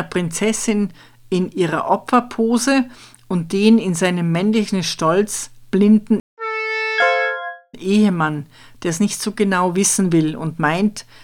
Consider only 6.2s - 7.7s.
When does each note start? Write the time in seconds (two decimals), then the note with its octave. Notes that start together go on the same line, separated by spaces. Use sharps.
6.41 A4
6.98 C5 F5 G#6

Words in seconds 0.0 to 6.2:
Prinzessin in ihrer Opferpose und den in seinem männlichen Stolz blinden